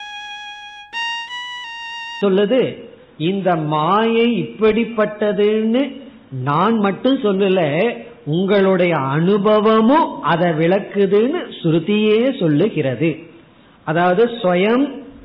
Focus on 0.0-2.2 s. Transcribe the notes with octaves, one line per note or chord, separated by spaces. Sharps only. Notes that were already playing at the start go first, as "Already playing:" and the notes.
Already playing: G#5
A#5
B5
A#5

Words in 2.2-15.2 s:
சொல்லுது. இந்த மாயை இப்படிப்பட்டதுன்னு நான் மட்டும் சொல்லல உங்களுடைய அனுபவமும் அதை விளக்குதுன்னு ஸ்ருதியே சொல்லுகிறது. அதாவது ஸ்வயம்